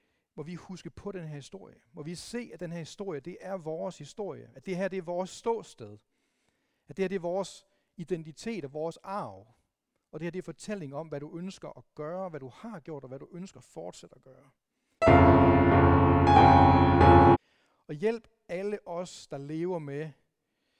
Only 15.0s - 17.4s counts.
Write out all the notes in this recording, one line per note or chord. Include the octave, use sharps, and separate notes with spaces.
E5
G1 F2 C#3 F5
G1 F2 C#3
G#5
G1 F2 C#3 G5
G1 F2 C#3 G#5